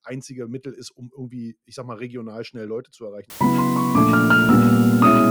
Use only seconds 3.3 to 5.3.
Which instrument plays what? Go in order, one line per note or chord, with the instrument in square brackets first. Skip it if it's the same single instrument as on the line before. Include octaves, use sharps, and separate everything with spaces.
[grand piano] C#3 F#3 B3 E4 B5
C6
C#6
A#2 F3 A3 D4 D6
F6
F6
A#2 G3 B3 E6
B2 G#3 C#4 E4 D#6